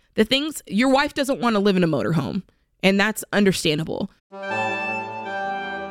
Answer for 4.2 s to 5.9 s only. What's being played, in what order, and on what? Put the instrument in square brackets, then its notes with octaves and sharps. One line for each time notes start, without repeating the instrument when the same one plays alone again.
[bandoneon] G3
G5
A2 A5
G3
A2
A2
G3 G5
E2
G3